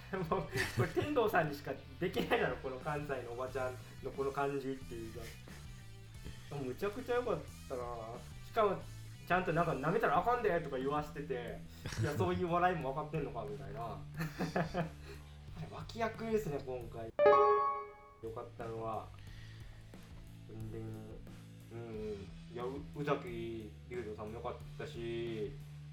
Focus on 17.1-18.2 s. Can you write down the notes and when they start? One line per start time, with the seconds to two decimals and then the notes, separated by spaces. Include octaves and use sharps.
17.19 D5
17.26 G#4
17.32 C#6